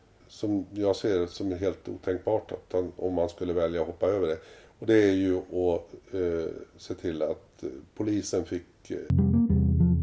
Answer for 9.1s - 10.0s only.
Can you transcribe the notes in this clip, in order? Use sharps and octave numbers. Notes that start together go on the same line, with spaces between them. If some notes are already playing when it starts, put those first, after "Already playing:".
Already playing: F2 C3
G3
A#3
E2 C3 G3
F3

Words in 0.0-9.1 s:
Som jag ser det som helt otänkbart att, om man skulle välja att hoppa över det. Och det är ju att eh, se till att eh, polisen fick eh,